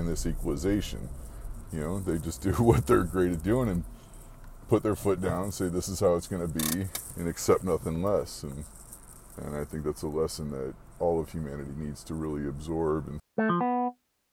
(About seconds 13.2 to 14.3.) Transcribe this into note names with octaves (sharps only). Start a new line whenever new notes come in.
A3
F3
B3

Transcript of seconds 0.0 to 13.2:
in this equalization. You know, they just do what they're great at doing and put their foot down, say this is how it's going to be, and accept nothing less. And and I think that's a lesson that all of humanity needs to really absorb and